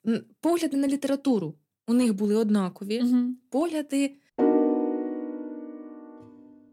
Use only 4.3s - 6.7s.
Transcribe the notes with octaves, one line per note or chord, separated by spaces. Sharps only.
B3 D4 D#4 F#4 A#4 B4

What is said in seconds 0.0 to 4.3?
погляди на літературу у них були однакові. Угу. Погляди,